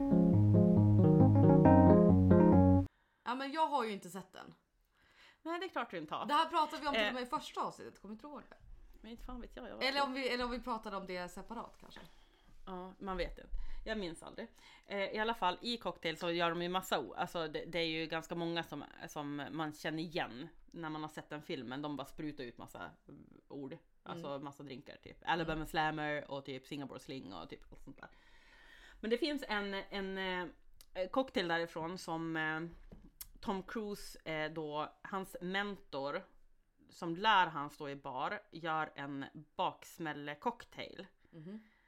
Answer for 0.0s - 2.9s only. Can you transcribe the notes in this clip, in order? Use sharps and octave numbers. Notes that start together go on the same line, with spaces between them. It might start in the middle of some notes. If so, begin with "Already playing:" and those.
Already playing: C#4
F3 G#3
G#2
F3 G#3
G#2
D#3 F#3
G#2 C4
C#4
D#3 F#3
C#4
F#2 C4 D#4
F3 G#3
F#2
F3 G#3
D#4
F#2 C#4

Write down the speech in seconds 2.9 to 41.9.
Ja men jag har ju inte sett den. Nej det är klart du inte har. Det här pratade vi om till Eh. och med i första avsnittet, kommer inte ihåg det? Men inte fan vet jag. jag Eller om, vi, eller om vi pratade om det separat kanske. Ja, man vet inte. Jag minns aldrig. Eh, I alla fall i Cocktail så gör de ju massa. Alltså det, det är ju ganska många som, som man känner igen när man har sett den filmen. De bara sprutar ut massa ord. Alltså massa drinkar typ. Alabama Slammer och typ Singapore Sling och typ allt sånt där. Men det finns en, en eh, cocktail därifrån som eh, Tom Cruise eh, då, hans mentor som lär han stå i bar, gör en baksmälle cocktail Mhm.